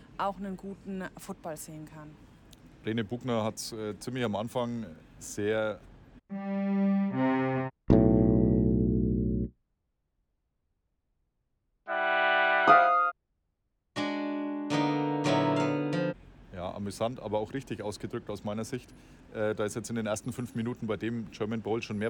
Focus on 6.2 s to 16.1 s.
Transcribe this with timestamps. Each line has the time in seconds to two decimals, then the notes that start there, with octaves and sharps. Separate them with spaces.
6.34 G3
7.16 C3
7.90 B1 A2
11.88 G3 E4 F#5
12.67 F5 D#6
13.96 G#3 D4 F#4
14.70 D3 A#3 B3 D#4
15.24 A#2 D3 F#3 B3 D#4 E4
15.56 B3 F5
15.93 F3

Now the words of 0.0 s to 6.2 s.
auch einen guten Football sehen kann. Rene Buchner hat äh, ziemlich am Anfang sehr